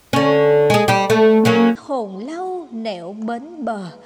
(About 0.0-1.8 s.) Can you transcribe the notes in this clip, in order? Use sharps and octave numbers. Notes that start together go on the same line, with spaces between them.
D3 C#4
G#3 G#4
G3 G4
A3
F#3 A#3 C#4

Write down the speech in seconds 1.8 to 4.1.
hồn lâu nẻo bến bờ